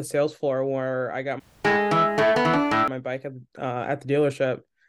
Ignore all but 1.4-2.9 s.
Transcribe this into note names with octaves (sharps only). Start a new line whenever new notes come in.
A2 G#3
E3
A2 A3
B3
E3
D4
A2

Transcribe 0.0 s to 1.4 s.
sales floor where I got